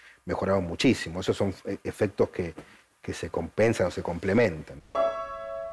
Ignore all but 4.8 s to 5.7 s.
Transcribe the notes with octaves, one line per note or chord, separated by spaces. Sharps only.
C#5 E5 C#6 E6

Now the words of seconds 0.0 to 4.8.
mejoraron muchísimo. Esos son eh, efectos que, se compensan o se complementan.